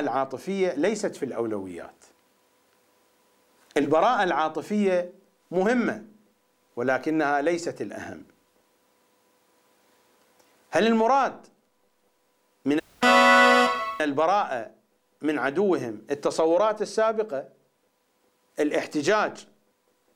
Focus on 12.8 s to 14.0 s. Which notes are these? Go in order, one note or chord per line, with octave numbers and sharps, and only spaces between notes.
B3 C#4 A4 B4 E5 C#6